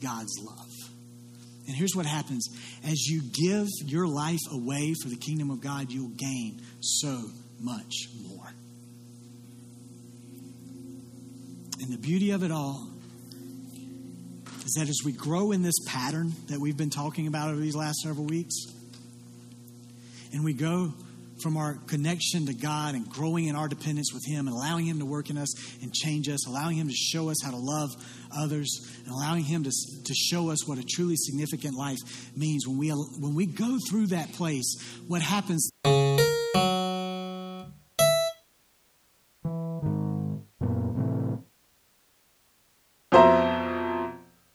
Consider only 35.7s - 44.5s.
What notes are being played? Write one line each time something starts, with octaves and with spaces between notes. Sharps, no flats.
C#3
A#4
F#3
E5
E3
G#2 D#3
F#2 A#2 A#3 B3
A2 C3 E3 A3
F2 B2 C5 E5 A#5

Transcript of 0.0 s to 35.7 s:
God's love. And here's what happens as you give your life away for the kingdom of God, you'll gain so much more. And the beauty of it all is that as we grow in this pattern that we've been talking about over these last several weeks, and we go from our connection to God and growing in our dependence with Him and allowing Him to work in us and change us, allowing Him to show us how to love others, and allowing Him to, to show us what a truly significant life means. When we, when we go through that place, what happens